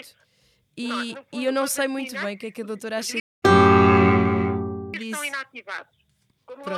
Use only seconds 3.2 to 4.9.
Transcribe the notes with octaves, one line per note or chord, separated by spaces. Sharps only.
F#2 A2 G4